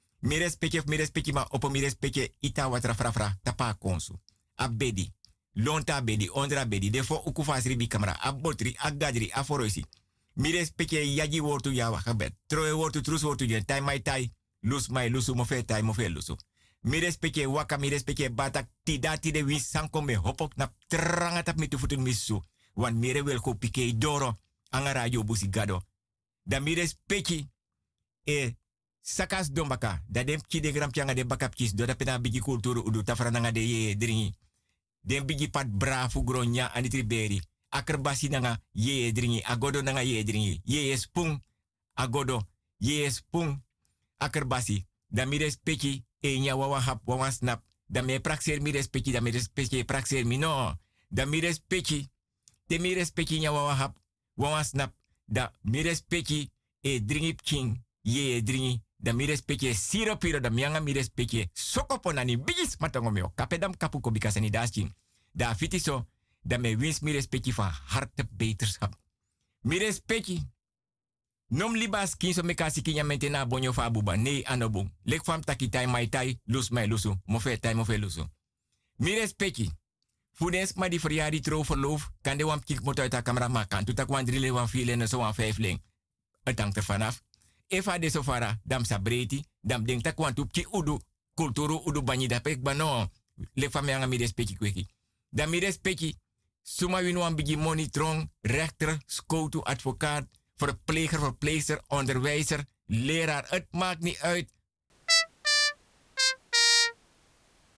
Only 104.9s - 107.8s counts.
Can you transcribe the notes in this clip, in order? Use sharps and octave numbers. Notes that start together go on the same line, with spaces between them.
E5
D5
C5
A#4